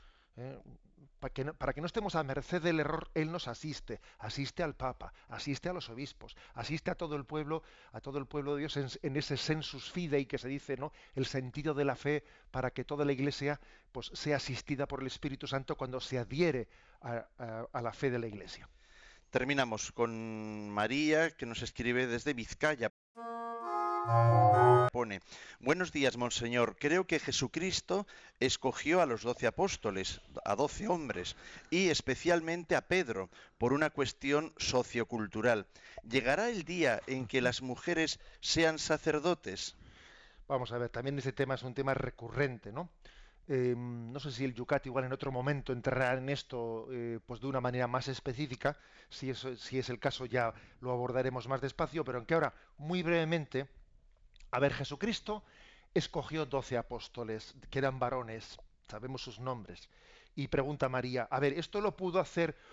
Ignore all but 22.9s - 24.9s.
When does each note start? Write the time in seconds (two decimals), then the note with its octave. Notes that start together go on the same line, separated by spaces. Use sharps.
23.16 A#3
23.62 F4 G#4
24.07 A#2 F4
24.30 G#2
24.52 B2 G#4 D#5 F#5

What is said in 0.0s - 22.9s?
¿Eh? para que, no, para que no estemos a merced del error, Él nos asiste, asiste al Papa, asiste a los obispos, asiste a todo el pueblo, a todo el pueblo de Dios en, ese sensus fidei que se dice, ¿no? El sentido de la fe para que toda la Iglesia pues, sea asistida por el Espíritu Santo cuando se adhiere a la fe de la Iglesia. Terminamos con María, que nos escribe desde Vizcaya.